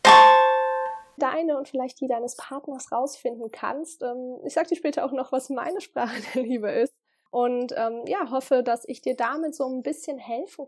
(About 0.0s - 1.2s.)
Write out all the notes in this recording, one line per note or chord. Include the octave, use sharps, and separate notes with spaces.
C5 A5 C#6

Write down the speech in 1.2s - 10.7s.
deine und vielleicht die deines Partners rausfinden kannst. Ähm, ich sag dir später auch noch, was meine Sprache der Liebe ist. Und ähm, ja, hoffe, dass ich dir damit so ein bisschen helfen